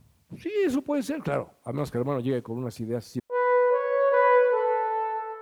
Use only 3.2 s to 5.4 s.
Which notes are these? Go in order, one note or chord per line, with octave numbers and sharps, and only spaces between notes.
B4
C#5
B4
A4